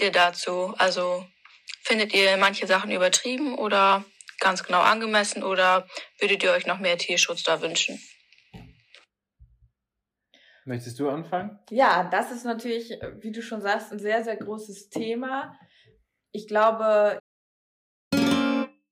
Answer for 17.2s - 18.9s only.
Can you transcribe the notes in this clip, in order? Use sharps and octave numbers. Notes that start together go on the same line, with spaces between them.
A#3 C4 C#4 A4 D5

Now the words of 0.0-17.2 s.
ihr dazu? Also findet ihr manche Sachen übertrieben oder ganz genau angemessen oder würdet ihr euch noch mehr Tierschutz da wünschen? Möchtest du anfangen? Ja, das ist natürlich, wie du schon sagst, ein sehr, sehr großes Thema. Ich glaube,